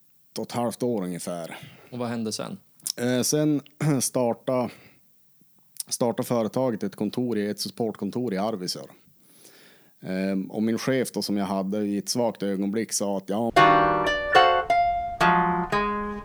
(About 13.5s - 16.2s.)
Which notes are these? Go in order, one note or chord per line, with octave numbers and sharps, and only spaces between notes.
D#3 G3 D4 F#4 B4 F5
D5
F#4 A4 C5 F5 F#5
F5
F3 F#3 G#3
G#3